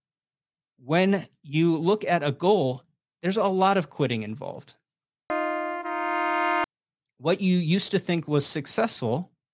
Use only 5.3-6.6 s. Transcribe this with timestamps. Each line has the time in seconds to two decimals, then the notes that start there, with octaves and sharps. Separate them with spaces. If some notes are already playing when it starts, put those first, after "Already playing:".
Already playing: D#4 F4
5.84 D#4 F4